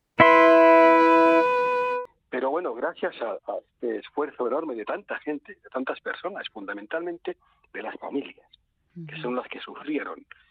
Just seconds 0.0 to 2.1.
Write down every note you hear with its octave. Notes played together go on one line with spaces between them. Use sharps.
E4 B4 E5 C6